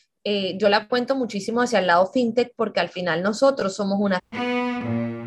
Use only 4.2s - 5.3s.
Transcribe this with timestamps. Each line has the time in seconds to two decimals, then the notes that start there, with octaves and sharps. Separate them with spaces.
4.33 B3
4.82 A#2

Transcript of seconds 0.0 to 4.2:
eh, yo la cuento muchísimo hacia el lado fintech porque al final nosotros somos una